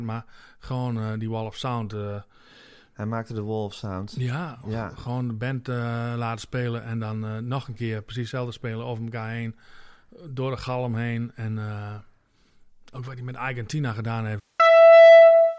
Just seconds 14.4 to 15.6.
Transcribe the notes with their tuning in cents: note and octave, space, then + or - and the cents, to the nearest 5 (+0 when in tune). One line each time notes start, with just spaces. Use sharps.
E5 +10